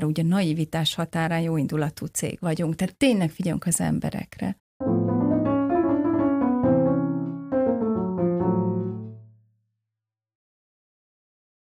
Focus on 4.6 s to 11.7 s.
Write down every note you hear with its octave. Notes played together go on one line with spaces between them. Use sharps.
C4
A2 F3 B3
B3
D4
D#4
C#4
F4
E4
C#4
D4
E4
D4
C#4
B3
C3 E3 C4
C#4
C4
A#3
A3
F#3
F3
A2 F3 F#3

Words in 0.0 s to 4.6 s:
ugye naivitás határán jó indulatú cég vagyunk. Tehát tényleg figyelünk az emberekre.